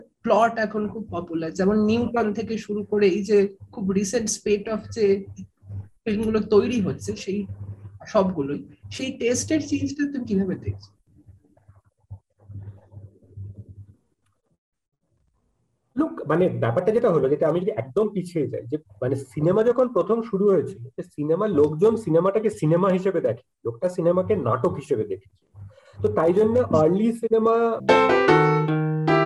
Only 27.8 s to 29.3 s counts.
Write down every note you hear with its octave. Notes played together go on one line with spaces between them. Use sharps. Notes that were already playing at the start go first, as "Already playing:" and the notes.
Already playing: C2
C4 A4 C5
G4 B4
D#3 F#4 A4
D#3
E4 G4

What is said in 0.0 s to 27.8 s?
প্লট এখন খুব পপুলার যেমন নিউটন থেকে শুরু করে এই যে খুব রিসেন্ট স্পেট অফ যে ফিল্মগুলো তৈরি হচ্ছে, সেই সবগুলোই। সেই টেস্টের চেঞ্জটা তুমি কীভাবে দেখছ? লুক মানে ব্যাপারটা যেটা হলো, যেটা আমি যদি একদম পিছিয়ে যাই, যে মানে সিনেমা যখন প্রথম শুরু হয়েছিল সিনেমা লোকজন সিনেমাটাকে সিনেমা হিসেবে দেখে, লোকটা সিনেমাকে নাটক হিসেবে দেখেছে। তো তাই জন্য early cinema